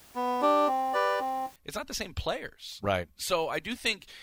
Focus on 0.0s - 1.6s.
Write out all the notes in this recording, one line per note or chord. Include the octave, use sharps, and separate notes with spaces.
B3
D4 G4
C4
G4 B4 D5
C4